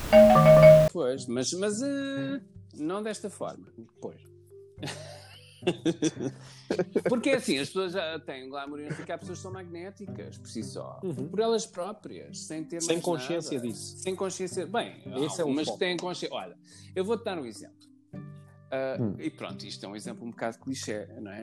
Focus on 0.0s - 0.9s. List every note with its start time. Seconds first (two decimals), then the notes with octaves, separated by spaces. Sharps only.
0.13 A3 D#5
0.30 F#5
0.35 D#3
0.46 D#5
0.56 D#3
0.63 D#5